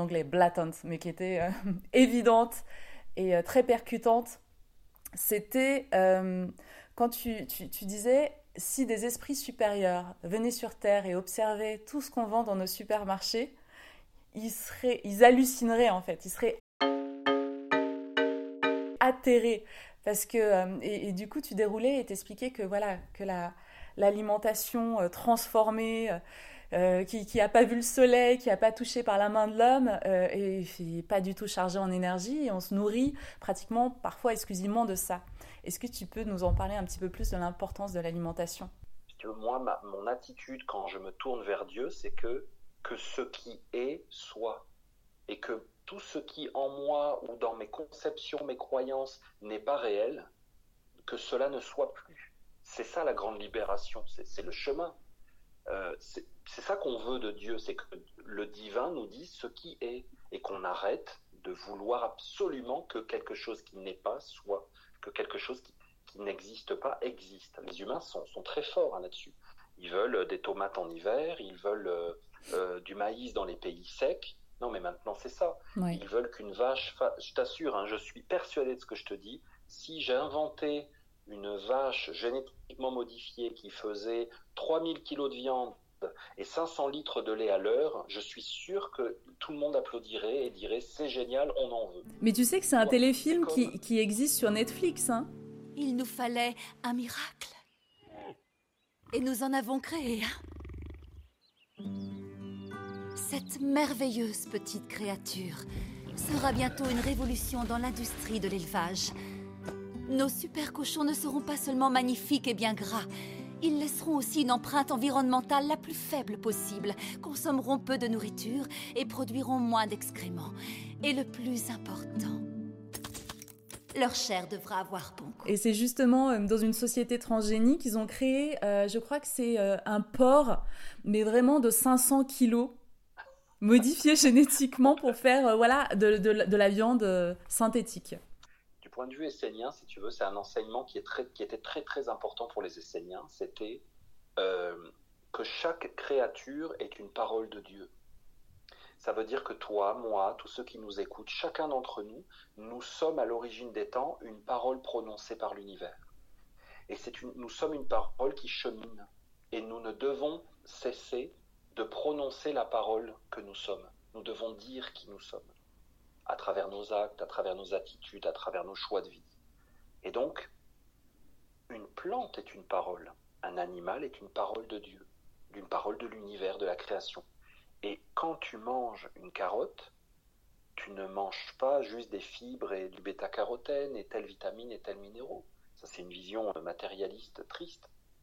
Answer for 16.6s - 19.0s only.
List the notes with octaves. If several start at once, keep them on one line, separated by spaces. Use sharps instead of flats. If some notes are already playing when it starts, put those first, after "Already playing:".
C#4 G#4 C#5 F5
C#4 G#4 C#5 F5
C#4 G4 A#4 D#5
C#4 G4 A#4 D#5
C#4 G4 A#4 D#5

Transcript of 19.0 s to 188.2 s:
atterrés parce que, euh, et, du coup, tu déroulais et t'expliquais que, voilà, que la, l'alimentation euh, transformée, euh, qui n'a pas vu le soleil, qui n'a pas touché par la main de l'homme, et, pas du tout chargée en énergie, et on se nourrit pratiquement, parfois exclusivement de ça. Est-ce que tu peux nous en parler un petit peu plus de l'importance de l'alimentation? Moi, mon attitude quand je me tourne vers Dieu, c'est que, que ce qui est soit, et que tout ce qui en moi ou dans mes conceptions, mes croyances n'est pas réel, que cela ne soit plus. C'est ça la grande libération, c'est le chemin. Euh, c'est ça qu'on veut de Dieu, c'est que le divin nous dise ce qui est et qu'on arrête de vouloir absolument que quelque chose qui n'est pas soit, que quelque chose qui, n'existe pas existe. Les humains sont, très forts hein, là-dessus. Ils veulent des tomates en hiver, ils veulent euh, euh, du maïs dans les pays secs, non, mais maintenant c'est ça. Ils veulent qu'une vache. Je t'assure, hein, je suis persuadé de ce que je te dis. Si j'ai inventé une vache génétiquement modifiée qui faisait 3000 kilos de viande et 500 litres de lait à l'heure, je suis sûr que tout le monde applaudirait et dirait c'est génial, on en veut. Mais tu sais que c'est un téléfilm qui, qui, existe sur Netflix. Hein Il nous fallait un miracle. Et nous en avons créé un. Cette merveilleuse petite créature sera bientôt une révolution dans l'industrie de l'élevage. Nos super cochons ne seront pas seulement magnifiques et bien gras, ils laisseront aussi une empreinte environnementale la plus faible possible, consommeront peu de nourriture et produiront moins d'excréments. Et le plus important, leur chair devra avoir bon goût. Et c'est justement euh, dans une société transgénique qu'ils ont créé, euh, je crois que c'est euh, un porc, mais vraiment de 500 kilos, modifié génétiquement pour faire voilà, de, de la viande synthétique point de vue essénien, si tu veux, c'est un enseignement qui, est très, qui était très très important pour les Esséniens. C'était euh, que chaque créature est une parole de Dieu. Ça veut dire que toi, moi, tous ceux qui nous écoutent, chacun d'entre nous, nous sommes à l'origine des temps une parole prononcée par l'univers. Et une, nous sommes une parole qui chemine. Et nous ne devons cesser de prononcer la parole que nous sommes. Nous devons dire qui nous sommes à travers nos actes, à travers nos attitudes, à travers nos choix de vie. Et donc, une plante est une parole, un animal est une parole de Dieu, d'une parole de l'univers, de la création. Et quand tu manges une carotte, tu ne manges pas juste des fibres et du bêta-carotène et telle vitamine et tel minéraux. Ça, c'est une vision matérialiste triste.